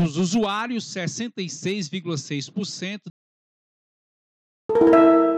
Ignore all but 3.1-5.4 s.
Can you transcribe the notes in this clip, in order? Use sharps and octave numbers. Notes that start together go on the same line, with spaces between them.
A4
A#4
E4
A#4
E5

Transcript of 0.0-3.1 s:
os usuários, 66,6%,